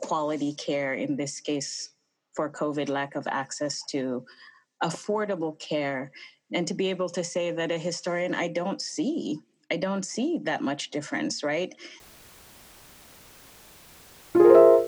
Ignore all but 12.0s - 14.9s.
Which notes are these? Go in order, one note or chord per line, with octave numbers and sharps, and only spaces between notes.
F4 G#4 A#4 C5 E5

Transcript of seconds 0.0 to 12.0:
quality care, in this case for COVID, lack of access to affordable care. And to be able to say that a historian, I don't see, I don't see that much difference, right?